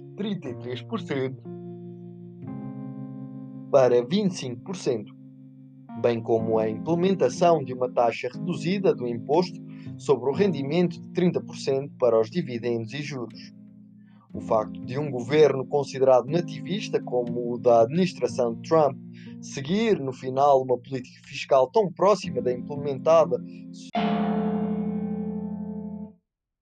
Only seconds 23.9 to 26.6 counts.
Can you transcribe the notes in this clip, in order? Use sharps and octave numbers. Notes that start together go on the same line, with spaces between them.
F2 G#3 A3 F5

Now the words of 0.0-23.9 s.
33% para 25%, bem como a implementação de uma taxa reduzida do imposto sobre o rendimento de 30% para os dividendos e juros. O facto de um governo considerado nativista, como o da administração Trump, seguir no final uma política fiscal tão próxima da implementada